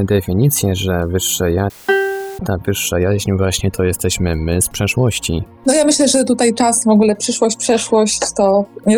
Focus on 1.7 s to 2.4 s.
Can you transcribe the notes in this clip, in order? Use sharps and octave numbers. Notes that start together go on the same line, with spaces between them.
G4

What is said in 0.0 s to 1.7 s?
definicje, że wyższe ja,